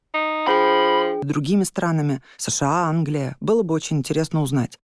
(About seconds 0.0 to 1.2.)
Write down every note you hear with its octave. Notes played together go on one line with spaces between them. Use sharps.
D#4
F3 D4 G#4 G5 B5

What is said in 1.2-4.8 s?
другими странами, США, Англия? Было бы очень интересно узнать.